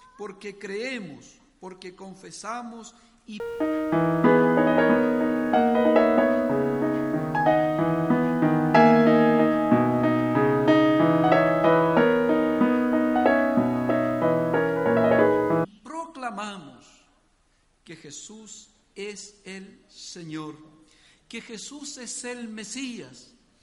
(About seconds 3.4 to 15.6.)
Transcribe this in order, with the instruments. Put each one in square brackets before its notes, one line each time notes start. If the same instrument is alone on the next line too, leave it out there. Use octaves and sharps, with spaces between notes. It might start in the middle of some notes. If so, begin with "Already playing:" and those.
Already playing: [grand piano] A#4
D#4
E3
B3 G#4 B4
D#4 C#5
D#5
A#4 C#5
B3
D#4
A#3 D#5 F#5
B4 D#5
D#4 D#5
C#5 E5
B3 C#5 E5
C#3
D#4
D#3
G#5
D#4 D#5 F#5
E3
B3
D#3
A#3 E5 G#5
D#4
D#4
B2
D#4
C#3
D#4
E3
F#5
D#4 C#5 E5
E3 B4 D#5
B3 A#4 C#5
D#4
B3
D#4
F#5
C#4 C#5 E5
B2
D#4 C#5 E5
E3 B4 D#5
C#4 A#4 C#5
B4
A#2 A#4 C#5
E5
D#5
C#5
D#4 G#4 B4
E3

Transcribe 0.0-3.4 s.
porque creemos porque confesamos y